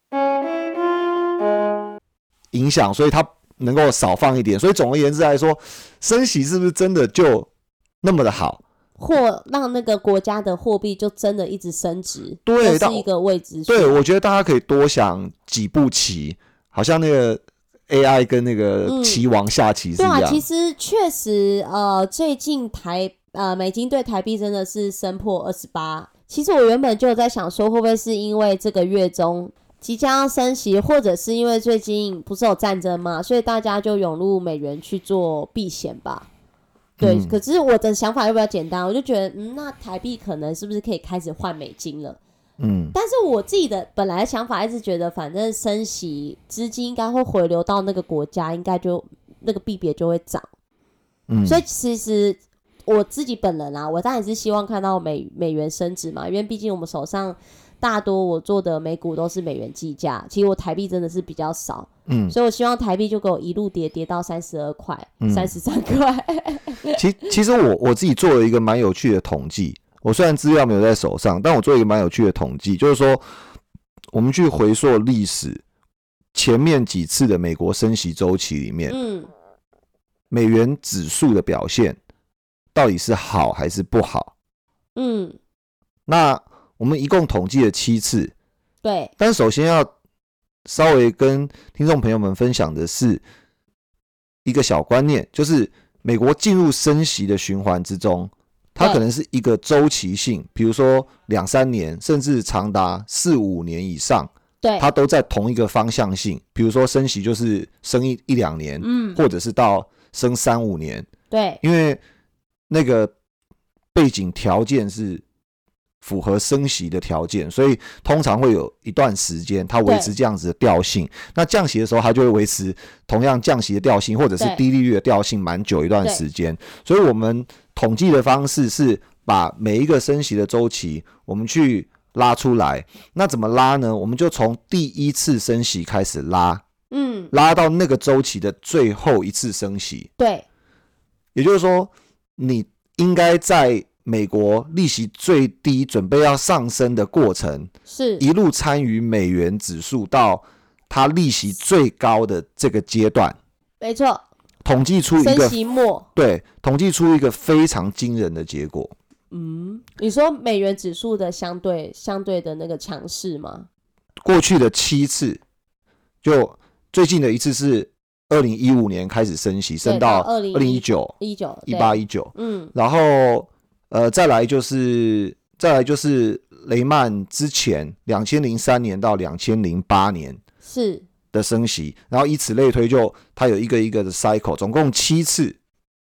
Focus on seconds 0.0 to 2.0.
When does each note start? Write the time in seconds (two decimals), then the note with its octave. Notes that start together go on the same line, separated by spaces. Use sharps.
0.13 C#4
0.45 E4
0.77 F4
1.41 G#3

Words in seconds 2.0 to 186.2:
影响，所以他能够少放一点。所以总而言之来说，升息是不是真的就那么的好？或让那个国家的货币就真的一直升值，对但这是一个未知数。对，我觉得大家可以多想几步棋，好像那个 AI 跟那个嗯棋王下棋是对啊，其实确实，呃，最近台呃美金对台币真的是升破二十八。其实我原本就有在想说，会不会是因为这个月中即将要升息，或者是因为最近不是有战争嘛，所以大家就涌入美元去做避险吧。对，嗯可是我的想法又比较简单，我就觉得，嗯，那台币可能是不是可以开始换美金了？嗯，但是我自己的本来的想法一直觉得，反正升息资金应该会回流到那个国家，应该就那个币别就会涨。嗯，所以其实我自己本人啊，我当然是希望看到美美元升值嘛，因为毕竟我们手上大多我做的美股都是美元计价，其实我台币真的是比较少，嗯，所以我希望台币就给我一路跌跌到三十二块、嗯。三十三块。其其实我我自己做了一个蛮有趣的统计，我虽然资料没有在手上，但我做一个蛮有趣的统计，就是说我们去回溯历史前面几次的美国升息周期里面，嗯美元指数的表现到底是好还是不好。嗯，那我们一共统计了七次，对，但首先要稍微跟听众朋友们分享的是一个小观念，就是美国进入升息的循环之中，它可能是一个周期性，比如说两三年，甚至长达四五年以上，对，它都在同一个方向性。比如说升息就是升一一两年，嗯，或者是到升三五年，对，因为那个背景条件是符合升息的条件，所以通常会有一段时间它维持这样子的调性。那降息的时候，它就会维持同样降息的调性，或者是低利率的调性，蛮久一段时间。所以我们统计的方式是把每一个升息的周期，我们去拉出来。那怎么拉呢？我们就从第一次升息开始拉，嗯，拉到那个周期的最后一次升息。对，也就是说，你应该在美国利息最低、准备要上升的过程，是，一路参与美元指数到它利息最高的这个阶段，没错，统计出一升个息末，对，统计出一个非常惊人的结果。嗯，你说美元指数的相对相对的那个强势吗？过去的七次，就最近的一次是二零一五年开始升息，升到到二零一九、一九一八、一九，嗯，然后 呃，再来就是再来就是雷曼之前两千零三年到两千零八年是，的升息，然后以此类推就，它有一个一个的 cycle，总共七次，